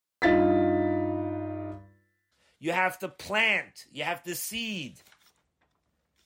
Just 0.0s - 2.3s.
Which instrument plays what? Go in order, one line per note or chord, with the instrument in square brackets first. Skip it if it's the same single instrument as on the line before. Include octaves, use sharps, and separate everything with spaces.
[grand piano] G2 D#4 F4 A6 B6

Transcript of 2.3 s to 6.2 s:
You have to plant. You have to seed.